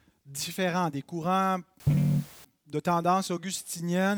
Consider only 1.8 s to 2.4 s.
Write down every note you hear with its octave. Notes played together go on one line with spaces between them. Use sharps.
D3 F#3 A#3 B3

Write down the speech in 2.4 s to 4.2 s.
de tendance augustinienne